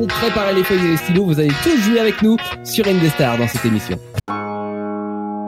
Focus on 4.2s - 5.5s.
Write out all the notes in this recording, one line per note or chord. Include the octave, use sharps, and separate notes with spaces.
G#2 G#3 C#6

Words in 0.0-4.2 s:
Préparez les feuilles et les stylos, vous allez tous jouer avec nous sur Indestar dans cette émission.